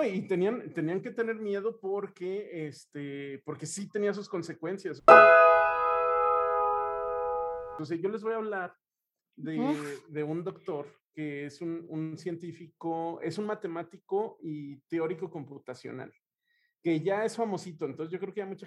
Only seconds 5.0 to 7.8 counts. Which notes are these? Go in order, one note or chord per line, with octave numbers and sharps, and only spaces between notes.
G#4 B4 E5